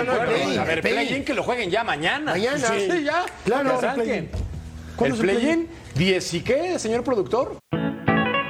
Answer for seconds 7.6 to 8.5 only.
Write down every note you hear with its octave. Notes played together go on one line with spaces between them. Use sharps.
E3 A3 C#4
E3 A3 C#4 G4
C#5
B4
C#5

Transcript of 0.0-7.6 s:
A ver, Play-in. que lo jueguen ya mañana. Mañana. Sí, ya. Claro, ¿Cuándo el play-in? ¿10 y qué, señor productor?